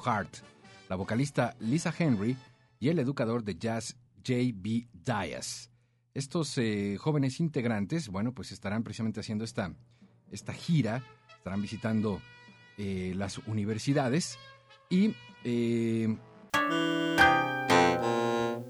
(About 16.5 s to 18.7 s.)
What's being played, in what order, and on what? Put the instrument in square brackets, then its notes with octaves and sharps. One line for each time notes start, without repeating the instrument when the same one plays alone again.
[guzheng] D4 C#5 E5
[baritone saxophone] E3
[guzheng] C3 G4 G#4 [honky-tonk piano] G5 G6
[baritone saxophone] F2 [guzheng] B2 C4
[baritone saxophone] A#2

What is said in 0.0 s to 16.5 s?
Hart, la vocalista Lisa Henry y el educador de jazz J.B. Dias. Estos eh, jóvenes integrantes, bueno, pues estarán precisamente haciendo esta, esta gira, estarán visitando eh, las universidades y eh,